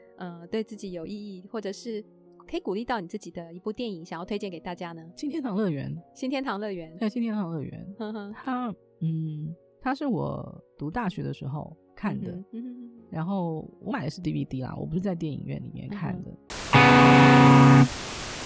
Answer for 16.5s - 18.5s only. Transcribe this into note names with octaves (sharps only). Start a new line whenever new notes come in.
C#3 B3